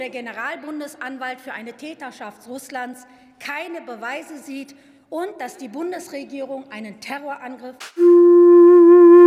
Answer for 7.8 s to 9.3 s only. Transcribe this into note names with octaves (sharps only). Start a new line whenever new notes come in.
F4